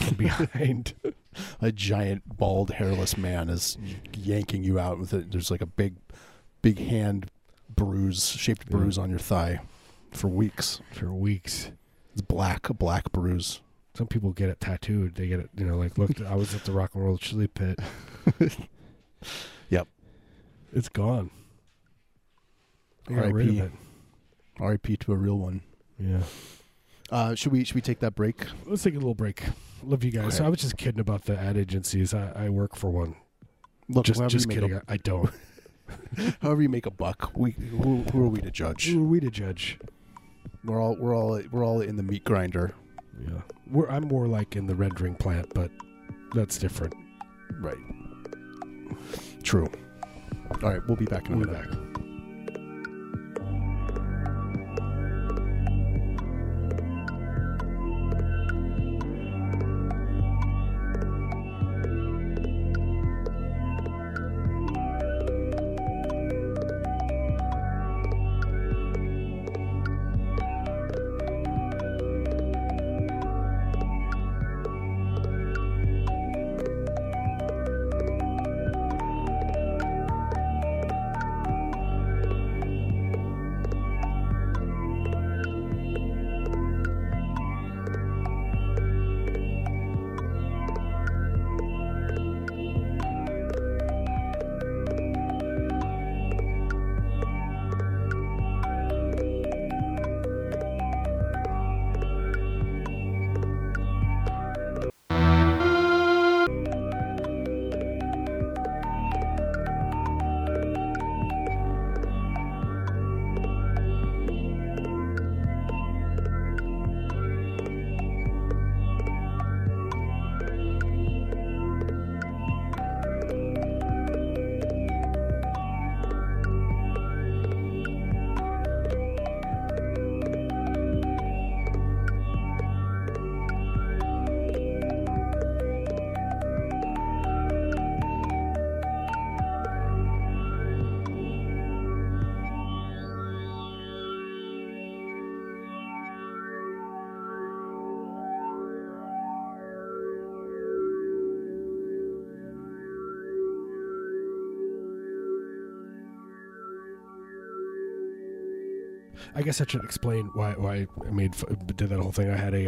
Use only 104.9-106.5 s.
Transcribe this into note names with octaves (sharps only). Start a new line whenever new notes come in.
E2
F4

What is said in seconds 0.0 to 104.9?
from behind. a giant bald hairless man is yanking you out with it. There's like a big, big hand bruise, shaped bruise on your thigh for weeks. for weeks. It's black, a black bruise. Some people get it tattooed. They get it, you know, like look, I was at the Rock and Roll Chili Pit. Yep. It's gone. They got rid of R.I.P.. it. R.I.P. to a real one. Yeah. Uh, should we should we take that break? Let's take a little break. Love you guys. Okay. I was just kidding about the ad agencies. I, I work for one. Look, Just just you make kidding. I don't. however you make a buck, we who, who are we to judge? Who are we to judge? We're all we're all we're all in the meat grinder, Yeah. We're, I'm more like in the rendering plant, but that's different. right? True. All right, we'll be back in a We'll be minute.